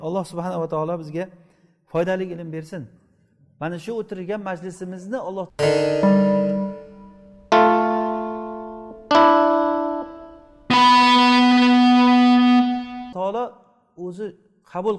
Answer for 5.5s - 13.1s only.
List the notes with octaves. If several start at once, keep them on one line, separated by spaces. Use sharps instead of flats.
D3 D#3
G3
A3 F4
D4 E4
B3 B5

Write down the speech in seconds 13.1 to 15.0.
taolo o'zi qabul